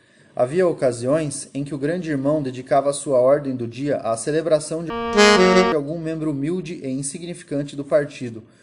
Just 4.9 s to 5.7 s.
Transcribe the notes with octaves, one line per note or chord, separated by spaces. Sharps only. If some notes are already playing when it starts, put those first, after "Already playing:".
Already playing: A#3
G#3
F#3
F#3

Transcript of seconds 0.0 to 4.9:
Havia ocasiões em que o grande irmão dedicava sua ordem do dia à celebração de